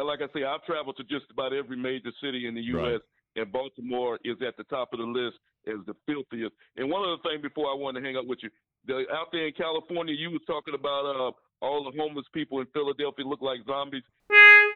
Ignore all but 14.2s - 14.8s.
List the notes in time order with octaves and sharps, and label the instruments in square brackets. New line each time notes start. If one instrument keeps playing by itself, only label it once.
[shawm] G#4